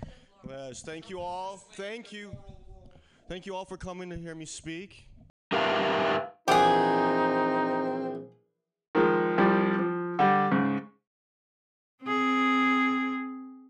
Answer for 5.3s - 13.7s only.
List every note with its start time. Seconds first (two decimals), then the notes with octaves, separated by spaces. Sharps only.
5.52 D#4 G4 A#4 B4 E5 F5
6.48 A#1 E3 C4 D#4 G4 G#4 F#5
8.95 D#3 F3 G#3
9.38 C2 F3 G3
9.79 F3
10.19 D3 G3
10.51 G#2 C#3
12.04 C4 G#4